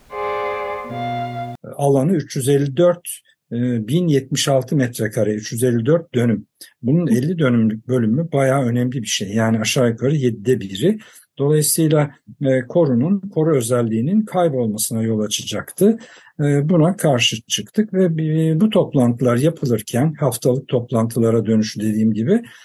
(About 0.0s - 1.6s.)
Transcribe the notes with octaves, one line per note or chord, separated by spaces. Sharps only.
G#4 C5 D5 F#5 G#5
B2 F5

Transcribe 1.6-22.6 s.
alanı 354 1076 metrekare, 354 dönüm. Bunun 50 dönümlük bölümü bayağı önemli bir şey. Yani aşağı yukarı 7'de biri. Dolayısıyla e, korunun, koru özelliğinin kaybolmasına yol açacaktı. E, buna karşı çıktık ve e, bu toplantılar yapılırken haftalık toplantılara dönüşü dediğim gibi